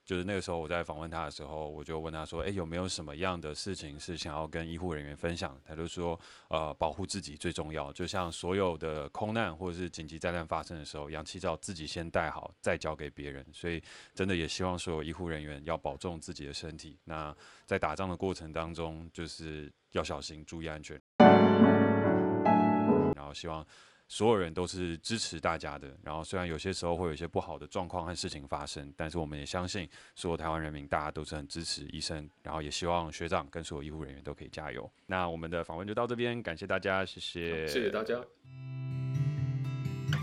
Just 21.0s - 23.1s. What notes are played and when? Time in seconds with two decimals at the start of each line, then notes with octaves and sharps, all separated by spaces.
21.20 G#2 F#3 A3 C#4 D5 F#5
21.61 G#2 F#3 A3 C#4
22.04 A2 F#3 A3 D4
22.45 A2 F#3 A3 D4 E5 G#5
22.87 F#2 D3 G#3 B3